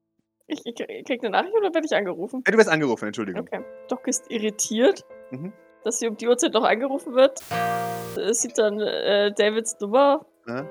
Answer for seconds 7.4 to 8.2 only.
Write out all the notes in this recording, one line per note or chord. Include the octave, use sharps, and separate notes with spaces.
A#2 F3 A#3 G4 F5